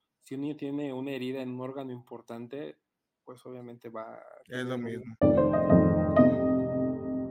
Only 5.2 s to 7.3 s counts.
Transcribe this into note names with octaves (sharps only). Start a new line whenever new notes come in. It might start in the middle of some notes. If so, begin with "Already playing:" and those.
F1 F2 D#3 D5
C5
D#5
F1 F2 D#3 D#5
C3 D#5